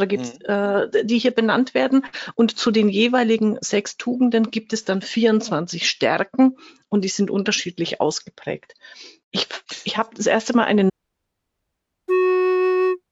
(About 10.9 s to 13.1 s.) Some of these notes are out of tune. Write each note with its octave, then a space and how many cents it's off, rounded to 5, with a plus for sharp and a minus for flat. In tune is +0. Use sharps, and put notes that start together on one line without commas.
F#4 -5